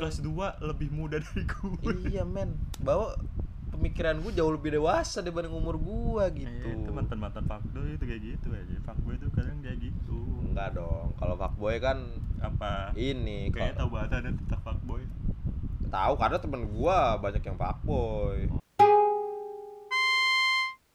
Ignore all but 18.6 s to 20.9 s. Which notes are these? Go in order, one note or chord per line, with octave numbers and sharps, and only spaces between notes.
G4 G#4
C6